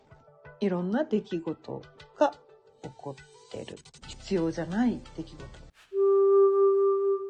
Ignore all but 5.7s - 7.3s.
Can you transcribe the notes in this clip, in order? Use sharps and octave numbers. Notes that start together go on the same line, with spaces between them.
G4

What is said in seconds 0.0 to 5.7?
いろんな出来事が起こってる。必要じゃない出来事。